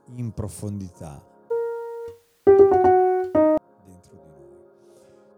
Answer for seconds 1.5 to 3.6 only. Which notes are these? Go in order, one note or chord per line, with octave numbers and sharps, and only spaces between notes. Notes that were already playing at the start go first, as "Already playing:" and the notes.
Already playing: A#4
G4
G4
F#4
F#4
D#4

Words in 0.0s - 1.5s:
in profondità